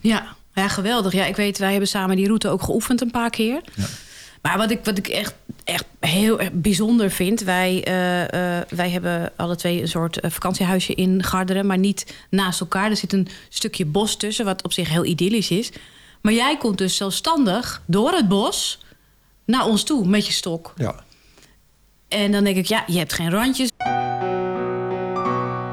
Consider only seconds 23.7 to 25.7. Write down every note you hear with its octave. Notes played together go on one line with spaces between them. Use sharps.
F#5
B2 G5
F#3
B2
F#3
D6
B2 C#6